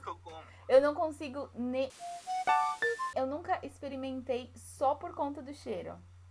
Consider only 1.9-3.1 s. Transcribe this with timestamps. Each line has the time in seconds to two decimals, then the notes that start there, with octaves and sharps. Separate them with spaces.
2.00 F5
2.27 F#5
2.47 F#5 A5 D6
2.82 A#4 A6
2.99 C6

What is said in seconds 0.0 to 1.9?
Que eu, como. eu não consigo nem.